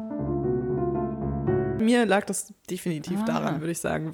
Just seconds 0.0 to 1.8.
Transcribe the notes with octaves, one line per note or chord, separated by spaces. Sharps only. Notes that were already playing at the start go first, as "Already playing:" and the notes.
Already playing: A3
D4
C#2
F4
B2 F#4
F#4
C#2
F4
A3 F4
C#2
A2 F#4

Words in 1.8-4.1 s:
mir lag das definitiv Ah. daran, würde ich sagen,